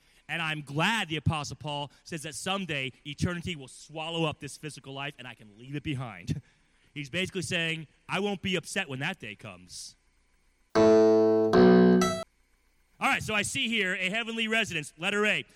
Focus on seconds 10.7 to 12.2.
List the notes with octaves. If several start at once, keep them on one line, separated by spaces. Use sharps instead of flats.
A2
B1
E5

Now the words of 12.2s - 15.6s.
All right, so I see here a heavenly residence, letter A.